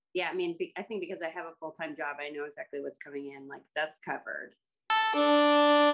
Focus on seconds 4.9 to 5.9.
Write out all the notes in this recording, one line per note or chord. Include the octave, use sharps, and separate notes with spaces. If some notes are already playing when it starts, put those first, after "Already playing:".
Already playing: A4
D4